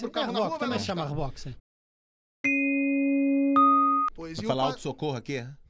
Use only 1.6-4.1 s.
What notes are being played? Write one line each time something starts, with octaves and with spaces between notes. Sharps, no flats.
C#4 C7 D#7
D#6